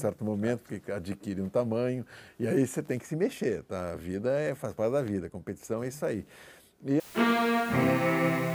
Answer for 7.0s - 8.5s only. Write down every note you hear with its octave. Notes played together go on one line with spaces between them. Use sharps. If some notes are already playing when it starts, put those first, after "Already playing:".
A#3
C3 E3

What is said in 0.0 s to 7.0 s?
certo momento, porque adquire um tamanho, e aí você tem que se mexer, tá? A vida é, faz parte da vida, a competição é isso aí. E